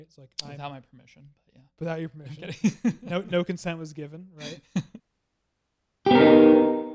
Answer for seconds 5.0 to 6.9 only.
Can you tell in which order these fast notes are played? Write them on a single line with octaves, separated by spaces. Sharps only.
G4 B3 A#4 D#4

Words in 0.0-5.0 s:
It's like I'm, Without my permission, but yeah. without your permission. no, no consent was given, right?